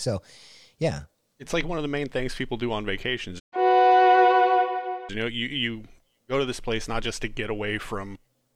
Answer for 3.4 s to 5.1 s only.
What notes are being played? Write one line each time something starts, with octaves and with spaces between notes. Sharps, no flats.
F#4 B4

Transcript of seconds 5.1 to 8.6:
You know, you, you go to this place not just to get away from